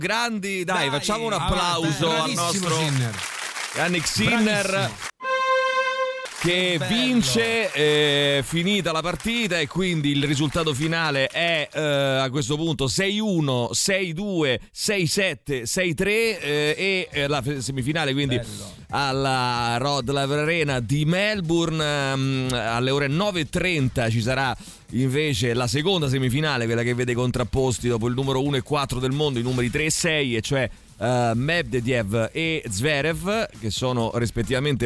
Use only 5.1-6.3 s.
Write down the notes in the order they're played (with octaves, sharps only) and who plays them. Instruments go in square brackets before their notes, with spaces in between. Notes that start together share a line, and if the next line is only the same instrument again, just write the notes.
[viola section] C5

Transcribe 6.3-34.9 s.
che Bello. vince, è finita la partita e quindi il risultato finale è eh, a questo punto 6-1, 6-2, 6-7, 6-3 eh, e eh, la semifinale quindi alla Rod Laver Arena di Melbourne ehm, alle ore 9.30 ci sarà invece la seconda semifinale, quella che vede contrapposti dopo il numero 1 e 4 del mondo, i numeri 3 e 6 e cioè eh, Medvedev e Zverev che sono rispettivamente